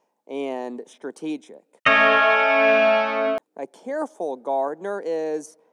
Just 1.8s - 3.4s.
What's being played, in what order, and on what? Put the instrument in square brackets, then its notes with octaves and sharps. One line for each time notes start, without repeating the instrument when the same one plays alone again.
[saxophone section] A3 [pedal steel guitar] C#4 C#5 D#5